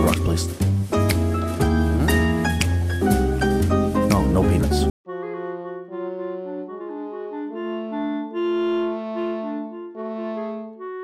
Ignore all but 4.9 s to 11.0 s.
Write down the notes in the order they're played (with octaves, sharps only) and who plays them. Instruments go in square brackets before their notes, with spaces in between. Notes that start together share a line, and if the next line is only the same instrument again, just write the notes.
[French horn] F3 [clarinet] F#4
[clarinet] G#4
F#4
F#4
[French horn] F#3 [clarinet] F4
[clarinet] F4
D4
[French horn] G#3 [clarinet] F#4
[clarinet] F4
D4
F#4
D4
[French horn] A3 [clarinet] F4
[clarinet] D4
[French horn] A3 [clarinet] F4
[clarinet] F4
D4
F4
[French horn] A3 [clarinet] F#4
[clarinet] F4
G#4
F#4